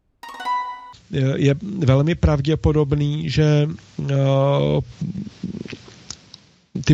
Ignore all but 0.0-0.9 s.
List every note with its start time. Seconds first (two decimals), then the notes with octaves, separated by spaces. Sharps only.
0.23 A#5
0.29 C#6
0.34 A#5
0.40 F#5
0.45 B5